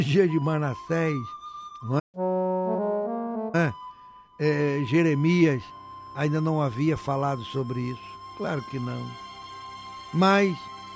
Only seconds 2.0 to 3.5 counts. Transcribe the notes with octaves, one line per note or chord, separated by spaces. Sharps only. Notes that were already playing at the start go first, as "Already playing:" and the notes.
F#3
A3
G#3
A#3
A3